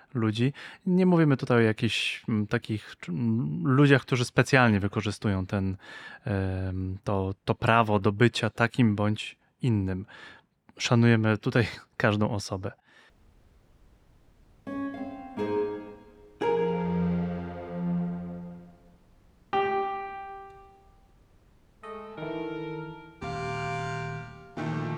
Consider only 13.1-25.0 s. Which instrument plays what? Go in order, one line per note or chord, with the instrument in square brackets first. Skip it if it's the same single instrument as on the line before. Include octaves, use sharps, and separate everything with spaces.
[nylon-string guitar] C#4
C4 F5
A#3 D#4 G#4 C5
[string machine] F2 F3 [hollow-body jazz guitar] G#4 A#4
[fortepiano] G4
[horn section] G#3 A3 [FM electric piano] D#5
[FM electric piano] D#3 E3 [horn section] A4 A#4
[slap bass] D#1 D2 A3 [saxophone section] C3 G4 F5
[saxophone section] D2 A3 [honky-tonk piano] A#2 D#3 [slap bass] E3
[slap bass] D3 F3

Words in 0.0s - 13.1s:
ludzi. Nie mówimy tutaj o jakichś mm, takich mm, ludziach, którzy specjalnie wykorzystują ten, to, to prawo do bycia takim bądź innym. Szanujemy tutaj każdą osobę.